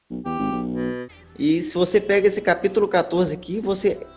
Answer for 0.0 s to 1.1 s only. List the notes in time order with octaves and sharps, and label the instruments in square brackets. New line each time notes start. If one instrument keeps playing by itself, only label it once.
[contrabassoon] B1
[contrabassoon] E2 [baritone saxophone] G4
[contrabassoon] G#1
B1
[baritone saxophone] B2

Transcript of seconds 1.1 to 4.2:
e se você pega esse capítulo 14 aqui, você